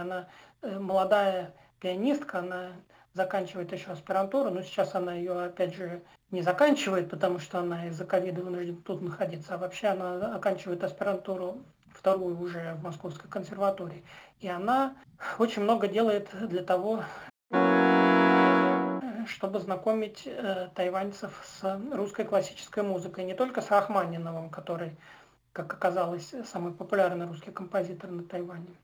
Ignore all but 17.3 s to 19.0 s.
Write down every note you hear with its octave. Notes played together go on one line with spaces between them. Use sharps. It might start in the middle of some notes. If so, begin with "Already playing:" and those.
F#3 A#3 B3 C#4 E4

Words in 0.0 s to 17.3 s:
Она э, молодая пианистка, она заканчивает еще аспирантуру, но сейчас она ее, опять же, не заканчивает, потому что она из-за ковида вынуждена тут находиться, а вообще она оканчивает аспирантуру вторую уже в Московской консерватории. И она очень много делает для того,